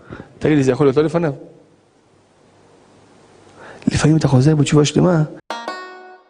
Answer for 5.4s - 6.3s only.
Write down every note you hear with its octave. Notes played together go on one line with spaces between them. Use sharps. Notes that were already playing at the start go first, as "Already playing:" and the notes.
A#3
F#4